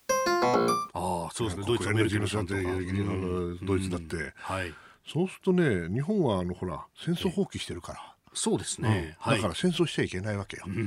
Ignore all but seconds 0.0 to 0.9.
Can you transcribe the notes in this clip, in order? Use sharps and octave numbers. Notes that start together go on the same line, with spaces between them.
C5
F4
B2
A#1
D6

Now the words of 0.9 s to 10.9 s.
ああ、そうですね。ドイツ、アメリカのドイツだって。はい。そうするとね、日本はあの、ほら、戦争放棄してるから。そうですね、うん、だから戦争しちゃいけないわけよ、